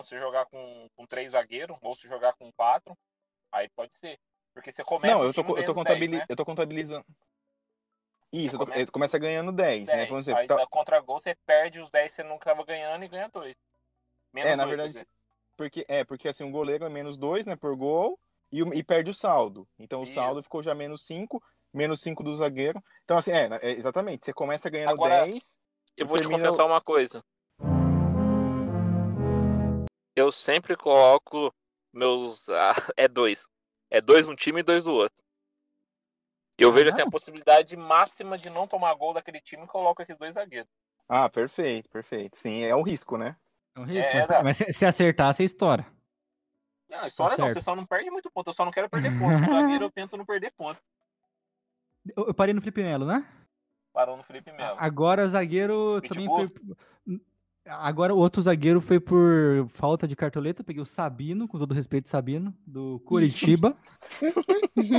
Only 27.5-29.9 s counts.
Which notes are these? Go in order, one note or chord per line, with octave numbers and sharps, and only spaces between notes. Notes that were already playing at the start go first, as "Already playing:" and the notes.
F2 D3 A3 C4
C3 G#3 C4
G#2 F3 A3
E2 C3 G#3